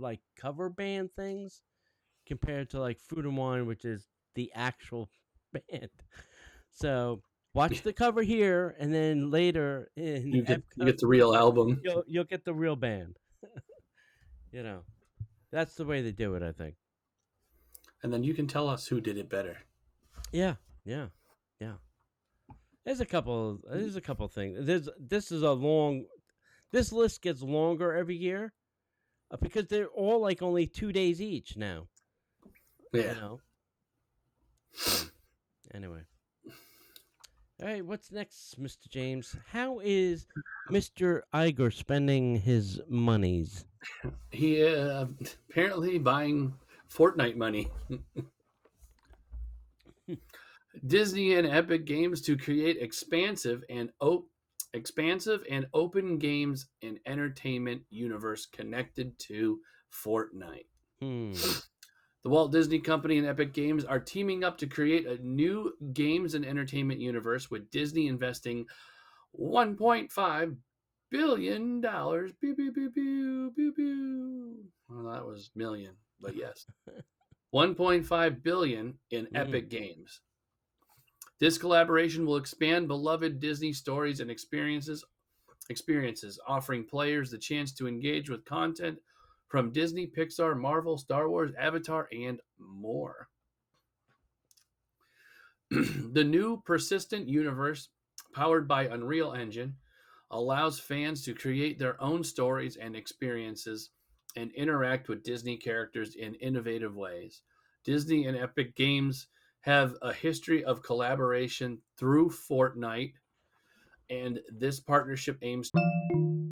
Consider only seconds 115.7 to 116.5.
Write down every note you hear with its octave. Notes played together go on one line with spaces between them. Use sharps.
E3 F3 D5 F5 E7
D#3 F4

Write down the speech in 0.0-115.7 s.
like cover band things compared to like Food and Wine, which is the actual band. So watch the cover here, and then later in You get, you get the real album. you'll you'll get the real band. you know, that's the way they do it. I think. And then you can tell us who did it better. Yeah, yeah, yeah. There's a couple. There's a couple things. There's this is a long. This list gets longer every year, uh, because they're all like only two days each now. You Yeah. know. Anyway. All right, what's next, Mr. James? How is Mr. Iger spending his monies? He uh, apparently buying Fortnite money. Disney and Epic Games to create expansive and op- expansive and open games and entertainment universe connected to Fortnite. Hmm. The Walt Disney Company and Epic Games are teaming up to create a new games and entertainment universe with Disney investing 1.5 billion dollars. Pew pew pew pew pew pew. Well, that was million, but yes, 1.5 billion in Mhm. Epic Games. This collaboration will expand beloved Disney stories and experiences experiences, offering players the chance to engage with content from Disney, Pixar, Marvel, Star Wars, Avatar, and more. the new persistent universe, powered by Unreal Engine, allows fans to create their own stories and experiences and interact with Disney characters in innovative ways. Disney and Epic Games have a history of collaboration through Fortnite, and this partnership aims